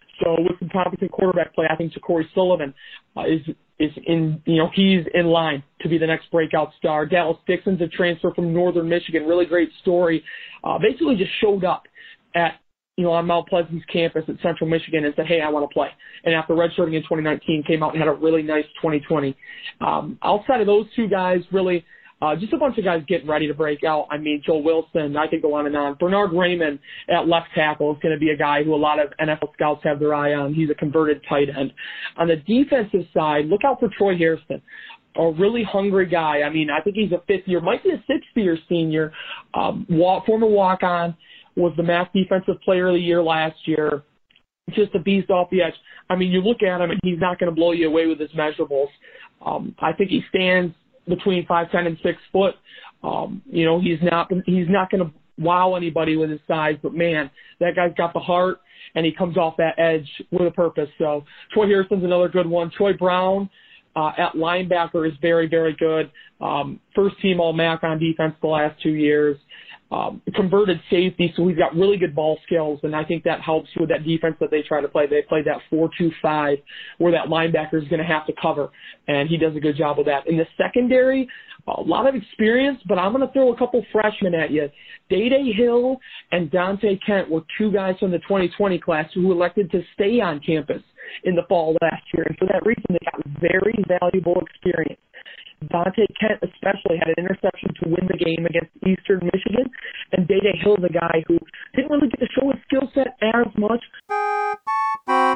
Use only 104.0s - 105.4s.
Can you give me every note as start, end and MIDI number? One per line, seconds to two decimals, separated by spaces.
104.10 104.53 68
104.10 104.53 79
104.67 104.94 81
104.67 104.94 85
105.08 105.33 60
105.08 105.33 66
105.08 105.33 79
105.08 105.33 83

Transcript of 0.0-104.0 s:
So with some competent quarterback play, I think Ja'Cory Sullivan uh, is is in you know he's in line to be the next breakout star. Dallas Dixon's a transfer from Northern Michigan, really great story. Uh, basically just showed up at you know on Mount Pleasant's campus at Central Michigan and said, hey, I want to play. And after redshirting in 2019, came out and had a really nice 2020. Um, outside of those two guys, really uh, just a bunch of guys getting ready to break out. I mean, Joel Wilson, I could go on and on. Bernhard Raimann at left tackle is going to be a guy who a lot of NFL scouts have their eye on. He's a converted tight end. On the defensive side, look out for Troy Hairston a really hungry guy. I mean, I think he's a fifth year, might be a sixth year senior, um, walk, former walk on, was the MAC defensive player of the year last year. Just a beast off the edge. I mean, you look at him and he's not going to blow you away with his measurables. Um, I think he stands between five ten and six foot. Um, you know, he's not he's not going to wow anybody with his size, but man, that guy's got the heart and he comes off that edge with a purpose. So Troy Hairston's another good one. Troy Brown uh, at linebacker is very very good. Um, first team All MAC on defense the last two years um, converted safety, so he's got really good ball skills, and I think that helps with that defense that they try to play. They play that four-two-five, where that linebacker is going to have to cover, and he does a good job of that. In the secondary, a lot of experience, but I'm going to throw a couple freshmen at you. Day Day Hill and Dante Kent were two guys from the 2020 class who elected to stay on campus in the fall last year, and for that reason, they got very valuable experience. Dante Kent especially had an interception to win the game against Eastern Michigan, and Day Hill a guy who didn't really get to show his skill set as much,